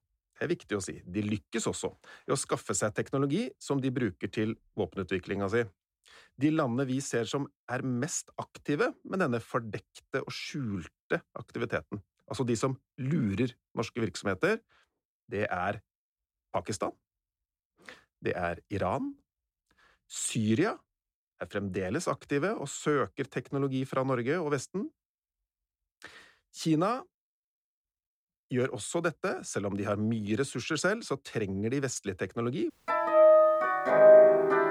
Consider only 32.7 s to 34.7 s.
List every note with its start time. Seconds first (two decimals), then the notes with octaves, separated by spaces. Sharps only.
32.88 E4 A5
33.07 D#5
33.61 F#4 D5
33.85 C3 D#3 E3 G#3
34.50 D4 E4 G4 D5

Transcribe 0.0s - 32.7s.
Det er viktig å si. De lykkes også i å skaffe seg teknologi som de bruker til våpenutviklinga si. De landene vi ser som er mest aktive med denne fordekte og skjulte aktiviteten, altså de som lurer norske virksomheter, det er Pakistan, det er Iran, Syria er fremdeles aktive og søker teknologi fra Norge og Vesten. Kina gjør også dette, selv om de har mye ressurser selv, så trenger de vestlig teknologi,